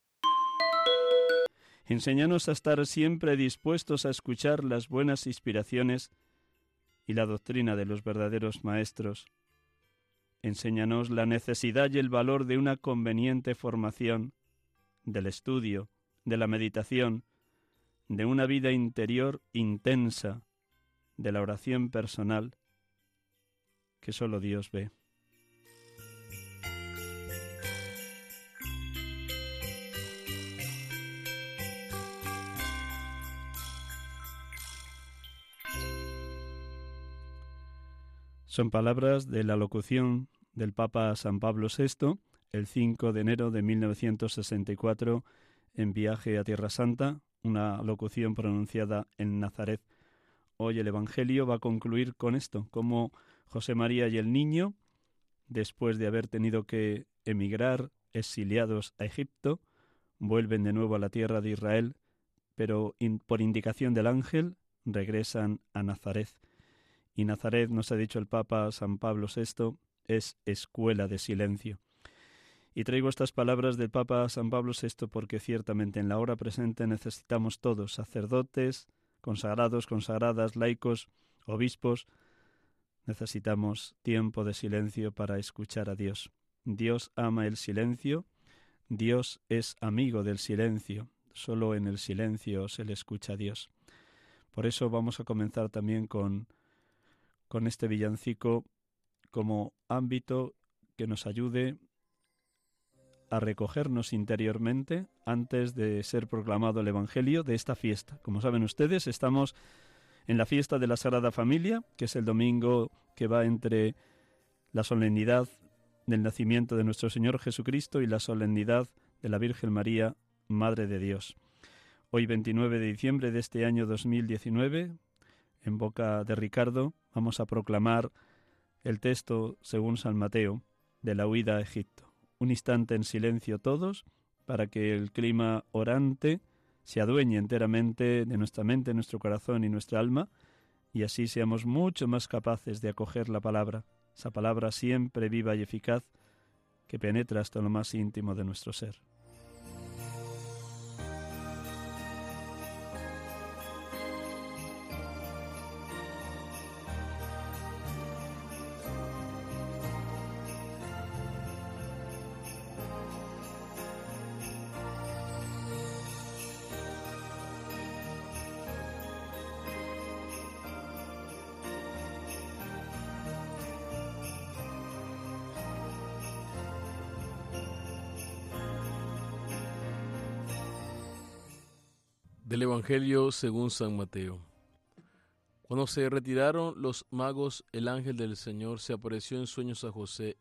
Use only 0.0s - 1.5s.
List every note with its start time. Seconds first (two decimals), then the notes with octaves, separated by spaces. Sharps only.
0.24 C6
0.60 E5
0.73 E6
0.86 B4
1.11 B4
1.29 F#6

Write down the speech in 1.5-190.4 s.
Enséñanos a estar siempre dispuestos a escuchar las buenas inspiraciones y la doctrina de los verdaderos maestros. Enséñanos la necesidad y el valor de una conveniente formación, del estudio, de la meditación, de una vida interior intensa, de la oración personal, que sólo Dios ve. Son palabras de la locución del Papa San Pablo VI el 5 de enero de 1964 en viaje a Tierra Santa, una locución pronunciada en Nazaret. Hoy el Evangelio va a concluir con esto, como José María y el niño, después de haber tenido que emigrar exiliados a Egipto, vuelven de nuevo a la tierra de Israel, pero por indicación del ángel regresan a Nazaret. Y Nazaret, nos ha dicho el Papa San Pablo VI, es escuela de silencio. Y traigo estas palabras del Papa San Pablo VI porque ciertamente en la hora presente necesitamos todos, sacerdotes, consagrados, consagradas, laicos, obispos, necesitamos tiempo de silencio para escuchar a Dios. Dios ama el silencio, Dios es amigo del silencio, solo en el silencio se le escucha a Dios. Por eso vamos a comenzar también con, con este villancico como ámbito que nos ayude a recogernos interiormente antes de ser proclamado el Evangelio de esta fiesta. Como saben ustedes, estamos en la fiesta de la Sagrada Familia, que es el domingo que va entre la solemnidad del nacimiento de nuestro Señor Jesucristo y la solemnidad de la Virgen María, Madre de Dios. Hoy 29 de diciembre de este año 2019, en boca de Ricardo, vamos a proclamar el texto, según San Mateo, de la huida a Egipto. Un instante en silencio todos, para que el clima orante se adueñe enteramente de nuestra mente, nuestro corazón y nuestra alma, y así seamos mucho más capaces de acoger la palabra, esa palabra siempre viva y eficaz que penetra hasta lo más íntimo de nuestro ser. Evangelio según San Mateo. Cuando se retiraron los magos, el ángel del Señor se apareció en sueños a José